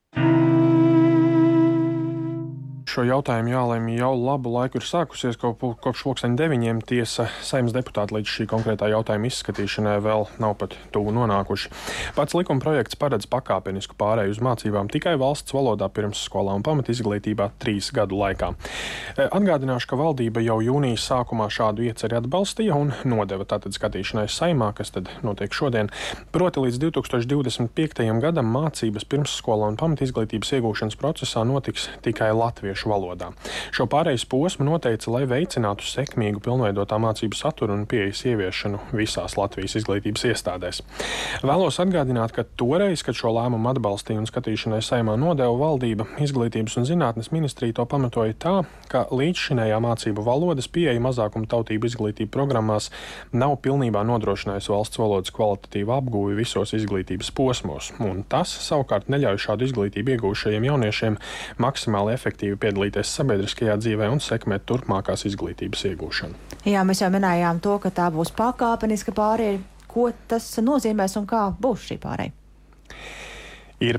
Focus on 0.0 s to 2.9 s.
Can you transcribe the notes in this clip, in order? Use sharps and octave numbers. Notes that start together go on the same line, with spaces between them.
C3 D#3 E4